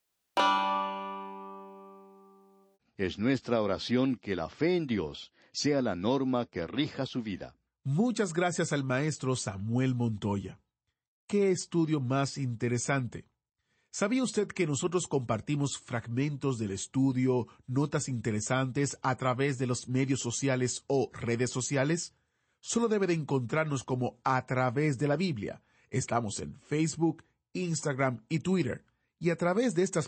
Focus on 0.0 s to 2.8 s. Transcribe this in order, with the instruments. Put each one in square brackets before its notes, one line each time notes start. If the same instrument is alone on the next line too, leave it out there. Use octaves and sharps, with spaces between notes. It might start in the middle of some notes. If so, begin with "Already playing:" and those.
[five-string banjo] G3 D4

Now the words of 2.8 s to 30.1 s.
Es nuestra oración que la fe en Dios sea la norma que rija su vida. Muchas gracias al maestro Samuel Montoya. Qué estudio más interesante. ¿Sabía usted que nosotros compartimos fragmentos del estudio, notas interesantes a través de los medios sociales o redes sociales? Solo debe de encontrarnos como a través de la Biblia. Estamos en Facebook, Instagram y Twitter. Y a través de estas